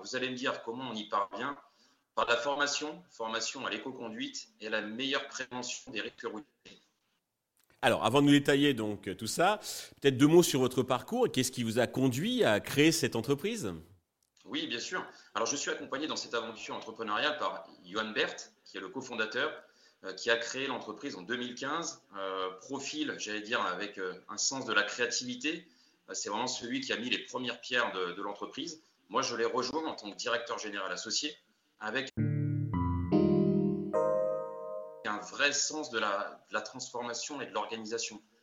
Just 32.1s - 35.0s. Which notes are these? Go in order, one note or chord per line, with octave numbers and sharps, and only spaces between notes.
A2 D3
F2 B5
D#3 G3 G#3 D#4 F4
A#4 C5 D#5